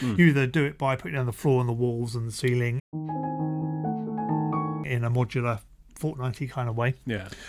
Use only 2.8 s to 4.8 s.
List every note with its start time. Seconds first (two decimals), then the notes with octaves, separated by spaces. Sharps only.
2.93 D#3
3.09 G#5
3.15 C4
3.23 G#5
3.39 D#3
3.61 D#3
3.83 A3 F#5
4.07 A3
4.18 G#5
4.29 D#3 A5
4.52 D#3 C#6